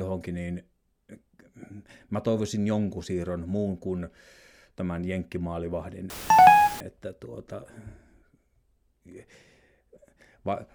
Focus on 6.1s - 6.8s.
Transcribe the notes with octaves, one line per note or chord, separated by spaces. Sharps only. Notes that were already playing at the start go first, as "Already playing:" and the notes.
A5
F#5
G#5